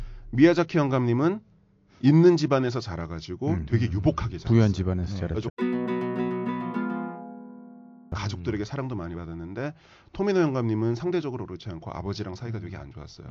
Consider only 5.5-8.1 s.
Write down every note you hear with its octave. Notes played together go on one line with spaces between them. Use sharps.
F#3 B3 F#4 B4
B2
F#3 B3 F#4 B4
B2
F#3 B3 F#4 B4
B2
F#3 B3 F#4 B4
F3
G#3 B3 F4
F3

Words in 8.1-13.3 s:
가족들에게 사랑도 많이 받았는데 토미노 영감님은 상대적으로 그렇지 않고 아버지랑 사이가 되게 안 좋았어요.